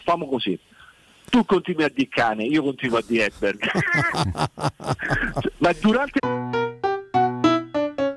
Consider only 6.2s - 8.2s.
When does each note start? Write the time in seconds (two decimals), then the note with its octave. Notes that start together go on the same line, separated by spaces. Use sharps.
6.23 B2 B4
6.53 A#4
6.84 G4
7.14 B2 F#4
7.44 E4
7.74 D4
7.98 C#4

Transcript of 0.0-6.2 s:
famo così. Tu continui a dire cane, io continuo a dire Edberg. Ma durante